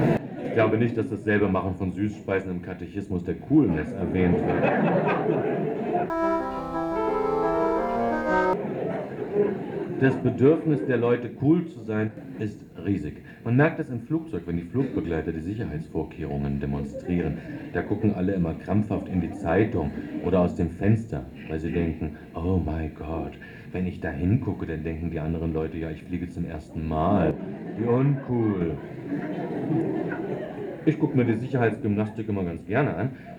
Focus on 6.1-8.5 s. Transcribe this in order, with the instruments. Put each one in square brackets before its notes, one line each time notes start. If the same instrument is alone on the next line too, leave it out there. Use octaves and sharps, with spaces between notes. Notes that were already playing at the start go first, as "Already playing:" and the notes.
Already playing: [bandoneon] E4 [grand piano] F#4
[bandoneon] G3
C4
E3
E4
G3
[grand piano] A4
[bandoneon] C4 [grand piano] G#4
[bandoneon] E3
[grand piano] A4
[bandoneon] E4 [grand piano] A4
[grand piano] A#4
[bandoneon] G3
[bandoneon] A#3 [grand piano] C5
[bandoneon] A#2
[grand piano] C#5
[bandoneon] D#4
[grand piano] C5
[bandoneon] F#3